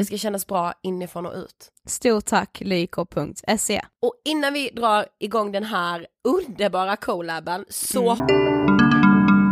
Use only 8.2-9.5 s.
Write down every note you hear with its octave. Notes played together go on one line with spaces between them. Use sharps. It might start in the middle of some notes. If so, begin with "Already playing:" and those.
Already playing: D2 C3
D4 G4
D4
D2
G3
D3 A#3
D3 A#3
G3
F1
G3